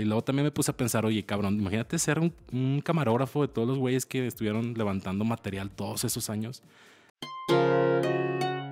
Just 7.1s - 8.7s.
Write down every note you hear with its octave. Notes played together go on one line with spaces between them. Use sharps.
C6
C#3 F3 F4 A#4
F#4 D#5
F#5